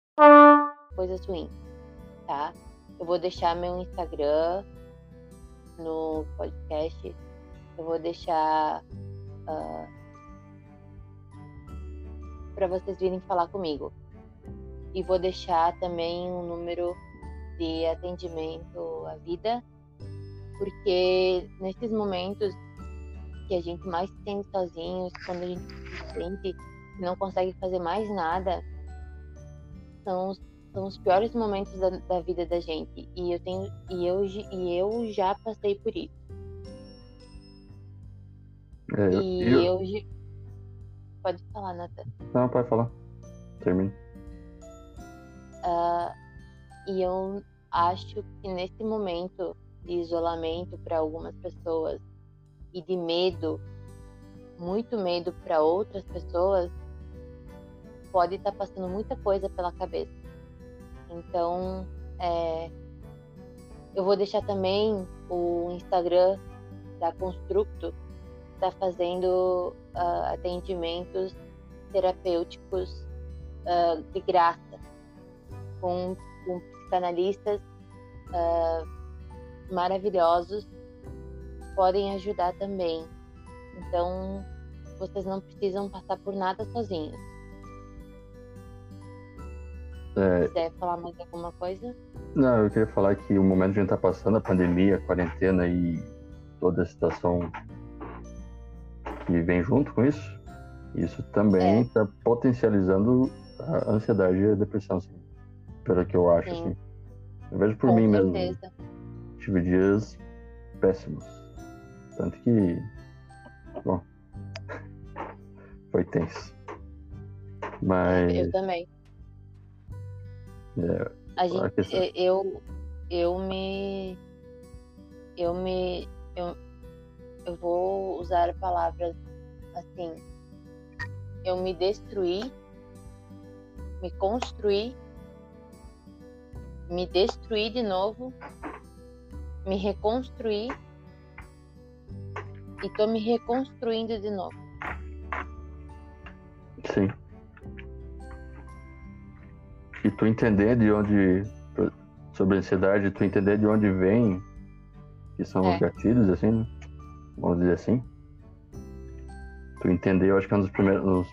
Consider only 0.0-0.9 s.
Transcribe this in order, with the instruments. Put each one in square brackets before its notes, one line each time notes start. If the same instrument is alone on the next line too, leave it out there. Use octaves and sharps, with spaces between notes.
[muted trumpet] D4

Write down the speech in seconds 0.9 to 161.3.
coisas ruins, tá? Eu vou deixar meu Instagram no podcast, eu vou deixar uh, para vocês virem falar comigo. E vou deixar também um número de atendimento à vida, porque nesses momentos que a gente mais se sente sozinhos, quando a gente se sente que não consegue fazer mais nada, são os, são os piores momentos da, da, vida da gente. E eu tenho e eu, e eu já passei por isso. É, e eu, eu Pode falar, Nathan. Não, pode falar. Termine. Uh, e eu acho que nesse momento de isolamento para algumas pessoas e de medo, muito medo para outras pessoas, pode estar tá passando muita coisa pela cabeça. Então, é, eu vou deixar também o Instagram da Constructo, está fazendo uh, atendimentos terapêuticos uh, de graça com, com psicanalistas uh, maravilhosos podem ajudar também. Então, vocês não precisam passar por nada sozinhos. É... Quiser falar mais alguma coisa? Não, eu queria falar que o momento que a gente está passando, a pandemia, a quarentena e toda a situação que vem junto com isso, isso também está é. Tá potencializando a ansiedade e a depressão, assim, pelo que eu acho, Sim. assim. Eu vejo por com mim certeza. mesmo. Tive dias péssimos. Tanto que, bom, foi tenso. Mas. Eu também. É, a gente, eu, eu me, eu me, eu, eu vou usar palavras assim, eu me destruí, me construí, me destruí de novo, me reconstruí e tô me reconstruindo de novo. Sim. E tu entender de onde sobre a ansiedade, tu entender de onde vem que são é. os gatilhos, assim, né? Vamos dizer assim. Tu entender, eu acho que é um dos primeiros, um dos